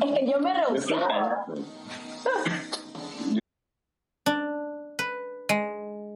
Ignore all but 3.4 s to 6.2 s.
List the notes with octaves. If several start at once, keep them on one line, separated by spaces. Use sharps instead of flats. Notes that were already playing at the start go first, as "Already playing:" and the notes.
D4
B4
G#3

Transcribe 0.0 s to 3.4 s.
Es que yo me rehusaba. Calato.